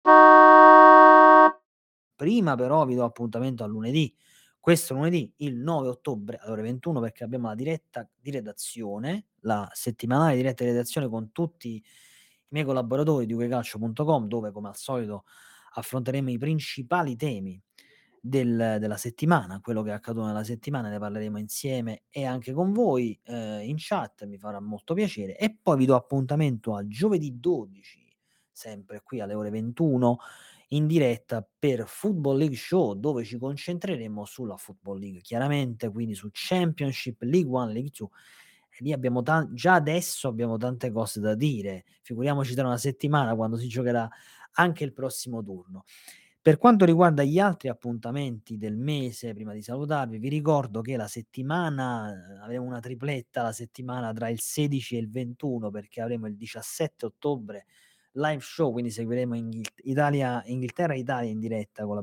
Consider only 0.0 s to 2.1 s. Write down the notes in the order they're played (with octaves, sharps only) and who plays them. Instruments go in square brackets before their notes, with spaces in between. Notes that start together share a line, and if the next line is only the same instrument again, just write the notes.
[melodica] D#4 F#4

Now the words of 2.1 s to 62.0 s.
prima però vi do appuntamento a lunedì questo lunedì il 9 ottobre alle ore 21 perché abbiamo la diretta di redazione la settimanale diretta di redazione con tutti i miei collaboratori di ukecalcio.com dove come al solito affronteremo i principali temi del, della settimana, quello che è accaduto nella settimana, ne parleremo insieme e anche con voi eh, in chat, mi farà molto piacere. E poi vi do appuntamento a giovedì 12, sempre qui alle ore 21, in diretta per Football League Show, dove ci concentreremo sulla Football League, chiaramente, quindi su Championship, League One, League Two. E lì abbiamo ta- già adesso abbiamo tante cose da dire, figuriamoci tra una settimana quando si giocherà anche il prossimo turno. Per quanto riguarda gli altri appuntamenti del mese, prima di salutarvi, vi ricordo che la settimana avevo una tripletta la settimana tra il 16 e il 21 perché avremo il 17 ottobre live show, quindi seguiremo Inghil- Italia, Inghilterra e Italia in diretta con la